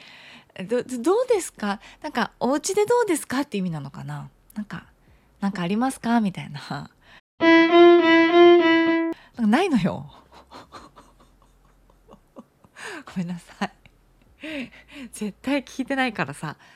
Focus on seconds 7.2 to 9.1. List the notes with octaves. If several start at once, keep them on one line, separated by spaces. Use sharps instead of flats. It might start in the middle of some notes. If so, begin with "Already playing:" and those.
E4
F4
E4
F4
E4